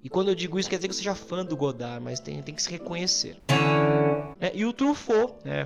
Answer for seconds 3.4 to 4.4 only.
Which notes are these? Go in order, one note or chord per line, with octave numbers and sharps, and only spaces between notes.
D3 E3 C#4